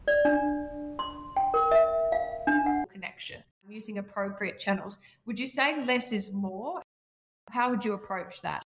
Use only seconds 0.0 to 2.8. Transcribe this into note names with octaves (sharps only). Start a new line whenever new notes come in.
D5
D4
C6
G5
A#4
E5
F5
D4
F#5